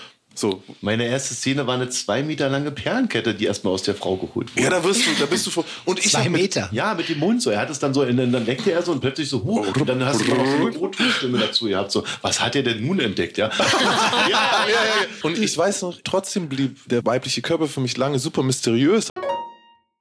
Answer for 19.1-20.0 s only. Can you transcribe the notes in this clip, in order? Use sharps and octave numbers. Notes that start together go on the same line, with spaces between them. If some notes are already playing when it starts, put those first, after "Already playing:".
F#4
C#5
A#5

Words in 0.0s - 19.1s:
So. Meine erste Szene war eine zwei Meter lange Perlenkette, die erstmal aus der Frau geholt wurde. Ja, da wirst du, da bist du vor. Und ich Zwei sag mit- Meter. Ja, mit dem Mund so. Er hat es dann so, in, dann weckte er so und plötzlich so, huh, und dann hast du noch so eine O-Ton-Stimme dazu gehabt. So, was hat er denn nun entdeckt? Ja, Und ich weiß noch, trotzdem blieb der weibliche Körper für mich lange super mysteriös.